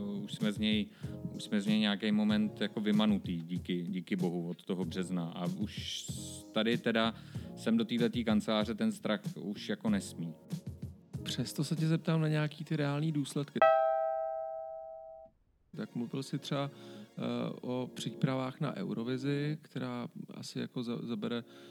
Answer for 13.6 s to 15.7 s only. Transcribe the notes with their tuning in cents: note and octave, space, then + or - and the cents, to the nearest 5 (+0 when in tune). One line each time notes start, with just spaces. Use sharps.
E5 -25 G5 +0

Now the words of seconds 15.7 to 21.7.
Tak mluvil si třeba o přípravách na Eurovizi, která asi jako zabere